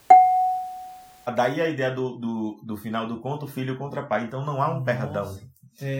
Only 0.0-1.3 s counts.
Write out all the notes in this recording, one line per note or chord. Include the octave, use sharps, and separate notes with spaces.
F#5